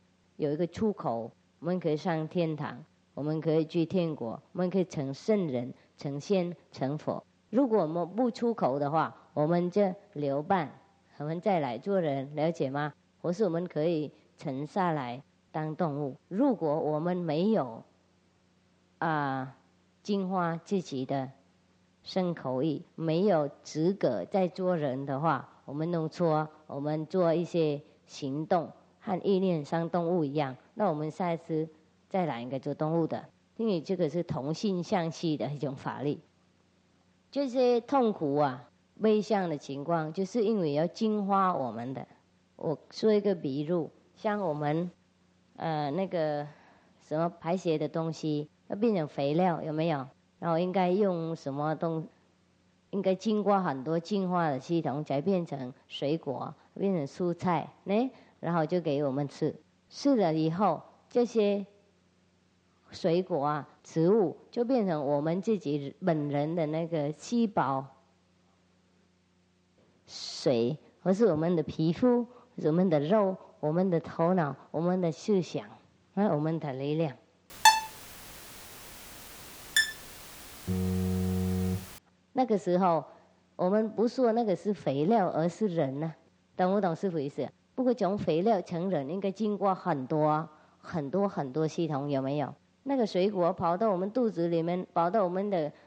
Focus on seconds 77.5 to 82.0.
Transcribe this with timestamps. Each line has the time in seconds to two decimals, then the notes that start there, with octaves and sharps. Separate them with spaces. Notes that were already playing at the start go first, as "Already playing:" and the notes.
77.65 A5
79.76 A6
80.68 F#2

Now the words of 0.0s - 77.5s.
有一个出口，我们可以上天堂，我们可以去天国，我们可以成圣人、成仙、成佛。如果我们不出口的话，我们就留伴，我们再来做人，了解吗？或是我们可以沉下来当动物。如果我们没有啊，净化自己的生口意，没有资格再做人的话，我们弄错，我们做一些行动和意念像动物一样，那我们下一次再来一个做动物的，因为这个是同性相吸的一种法力。这些痛苦啊、悲伤的情况，就是因为要净化我们的。我说一个比喻，像我们呃那个什么排泄的东西要变成肥料，有没有？然后应该用什么东？应该经过很多净化的系统，才变成水果，变成蔬菜，呢？然后就给我们吃。吃了以后，这些。水果啊，植物就变成我们自己本人的那个细胞，水，或是我们的皮肤，我们的肉，我们的头脑，我们的思想，还有我们的力量。